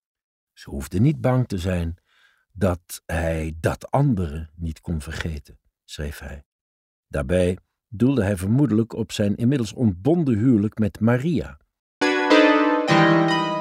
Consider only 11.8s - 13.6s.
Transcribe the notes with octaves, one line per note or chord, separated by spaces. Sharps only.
D4 F#4 B4 G#6
D4 D#4 A4 B4 C5 D#5
D#3 E3 G3 G#3 D#5 G5
D#5 B5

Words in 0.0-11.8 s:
Ze hoefde niet bang te zijn dat hij dat andere niet kon vergeten, schreef hij. Daarbij doelde hij vermoedelijk op zijn inmiddels ontbonden huwelijk met Maria